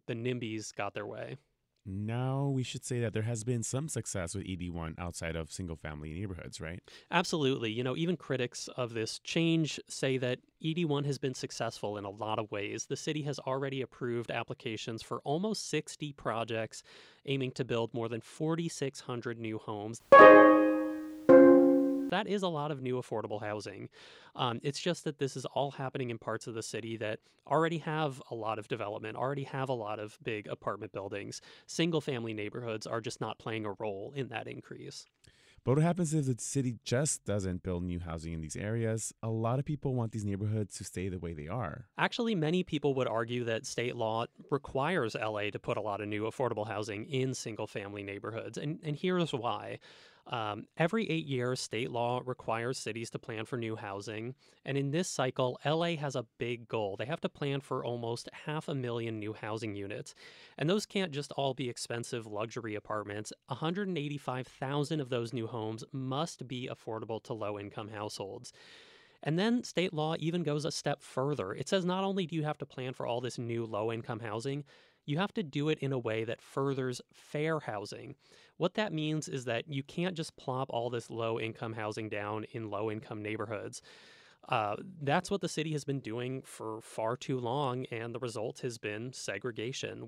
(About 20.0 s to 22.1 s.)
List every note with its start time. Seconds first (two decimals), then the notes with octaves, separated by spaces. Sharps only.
20.12 C#5
20.19 D#4 G#4 C5 D#5
21.29 C#4 F4 C5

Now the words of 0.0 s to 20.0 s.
The NIMBYs got their way. Now we should say that there has been some success with ED1 outside of single family neighborhoods, right? Absolutely. You know, even critics of this change say that ED1 has been successful in a lot of ways. The city has already approved applications for almost 60 projects aiming to build more than 4,600 new homes.